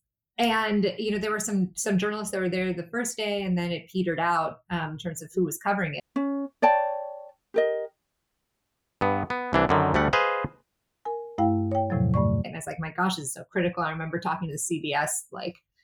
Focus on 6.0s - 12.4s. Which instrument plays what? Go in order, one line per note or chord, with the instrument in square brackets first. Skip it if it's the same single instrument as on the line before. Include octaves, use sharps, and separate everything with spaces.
[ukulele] C#4
C#5 D5 G5 A5
G4 A#4 D#5
[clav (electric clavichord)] G2 B3
B3
C2 E3 D4
F#2 D3 D#3
D2 G3 A3 F#5
G#4 B4 C5 D#5 F5
[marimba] A#4 G#5
G2 A3 E4 F5 G5
C#5 G5
E2 A2 C3 F3 F#3
G2 A3 D5 C#6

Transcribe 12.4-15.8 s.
And I was like, my gosh, this is so critical. I remember talking to the CBS like